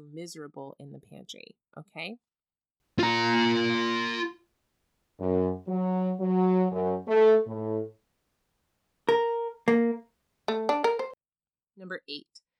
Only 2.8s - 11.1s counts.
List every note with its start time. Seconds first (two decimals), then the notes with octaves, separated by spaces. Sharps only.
2.99 F4 A#5
5.20 F#2
5.68 F#3
6.20 F#3
6.72 F#2
7.08 A3
7.48 A2
9.09 A#4
9.68 A#3
10.48 A3
10.69 D4
10.84 A#4
10.99 C5